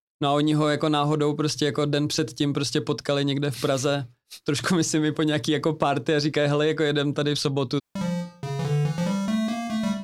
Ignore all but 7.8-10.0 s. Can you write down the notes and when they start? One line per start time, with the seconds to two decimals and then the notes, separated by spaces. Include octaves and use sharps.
7.95 G3
8.01 F3
8.43 C#3
8.59 E3
8.65 D3
8.85 E3
8.98 F3
9.06 G3
9.28 A3
9.48 A#3
9.70 A3
9.83 G3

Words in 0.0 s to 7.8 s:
No a oni ho jako náhodou prostě jako den předtím prostě potkali někde v Praze, trošku myslím i po nějaký jako party a říkají, hele, jako jedem tady v sobotu,